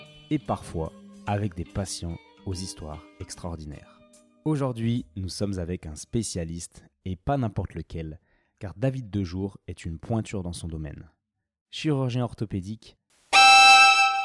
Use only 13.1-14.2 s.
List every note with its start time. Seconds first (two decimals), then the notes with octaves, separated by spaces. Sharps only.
13.33 G5 E6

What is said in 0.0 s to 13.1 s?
et parfois avec des patients aux histoires extraordinaires. Aujourd'hui, nous sommes avec un spécialiste et pas n'importe lequel, car David Dejour est une pointure dans son domaine. Chirurgien orthopédique,